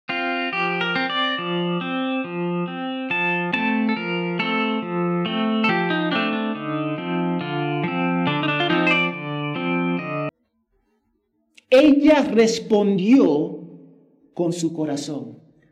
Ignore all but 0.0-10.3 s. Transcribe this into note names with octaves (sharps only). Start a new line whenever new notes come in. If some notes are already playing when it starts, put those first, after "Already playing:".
C4 F4
F3 G4
A#4
C4
D5
F3
C4
F3
C4
F3 A5
A3 C4 A5
A4
F3 A#4
A3 C4 A4
F3
A3 C4
A4
F3 G4
D#4
A3 C4 D4
D4
D3 D#4
F3 C4
D3 F4
F3 C4
D3 D4
D#4
D4
F4
F3 C4 D#4
C5
D5
D3
F3 C4
D3 D#5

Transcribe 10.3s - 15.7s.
Ella respondió con su corazón